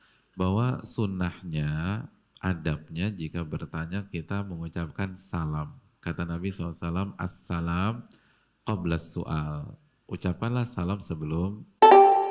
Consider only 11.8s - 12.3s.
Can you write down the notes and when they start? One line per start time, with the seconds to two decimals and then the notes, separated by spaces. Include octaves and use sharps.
11.82 A4
11.91 G4